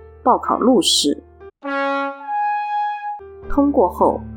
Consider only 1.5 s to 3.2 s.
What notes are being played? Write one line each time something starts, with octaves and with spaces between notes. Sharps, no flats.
C#4
G#5